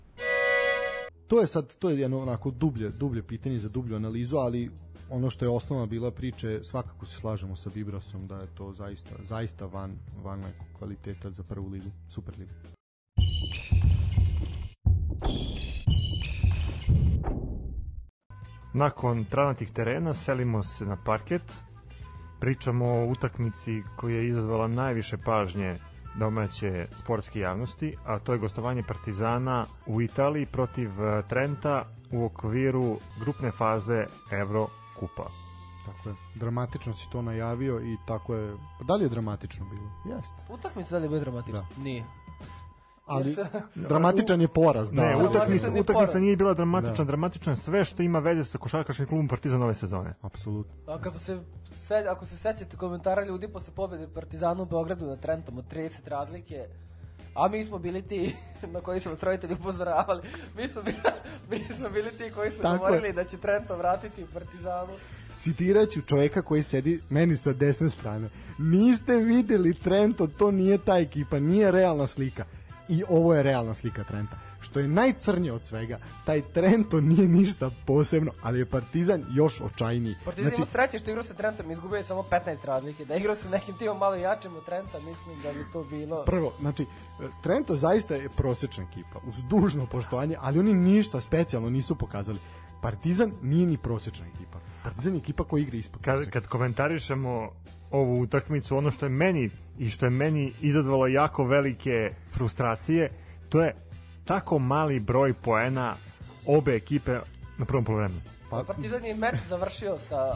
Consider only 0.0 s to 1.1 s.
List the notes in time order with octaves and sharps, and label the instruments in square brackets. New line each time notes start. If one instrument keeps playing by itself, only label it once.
[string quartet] B4 C#5 D#5 F#5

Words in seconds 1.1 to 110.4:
to je sad to je jedno onako dublje dublje pitanje za dublju analizu, ali ono što je osnova bila priče, svakako se slažemo sa Vibrasom da je to zaista zaista van van kvaliteta za prvu ligu, super Nakon tranatih terena selimo se na parket, pričamo o utakmici koja je izazvala najviše pažnje domaće sportske javnosti, a to je gostovanje Partizana u Italiji protiv eh, Trenta u okviru grupne faze Euro Kupa. Tako je. Dramatično si to najavio i tako je. Da li je dramatično bilo? Jeste. Utakmica da li je bio dramatična? Nije. Ali dramatičan je poraz, da. Ne, utakmica, je utakmica nije bila dramatična, Da. dramatična je sve što ima veze sa košarkaškim klubom Partizan ove sezone. Apsolutno. A kako se, se, ako se sećate komentara ljudi posle pobede Partizanu u Beogradu na Trentom od 30 razlike, a mi smo bili ti na koji su nas roditelji upozoravali. Mi smo bili, mi smo bili ti koji su Tako je. govorili da će Trento vratiti Partizanu. Citiraću čoveka koji sedi meni sa desne strane. Niste videli Trento, to nije ta ekipa, nije realna slika. I ovo je realna slika Trenta. Što je najcrnije od svega, taj Trento nije ništa posebno, ali je Partizan još očajniji. Partizan znači, ima sreće što igrao sa Trentom, izgubio je samo 15 razlike. Da igrao sa nekim timom malo jačim od Trenta, mislim da bi to bilo... Prvo, znači, Trento zaista je prosječna ekipa, uz dužno poštovanje, ali oni ništa specijalno nisu pokazali. Partizan nije ni prosječna ekipa. Partizan je ekipa koja igra ispod Kad, kad komentarišemo ovu utakmicu, ono što je meni i što je meni izazvalo jako velike frustracije, to je tako mali broj poena obe ekipe na prvom polovremenu. Pa, Partizan je meč završio sa...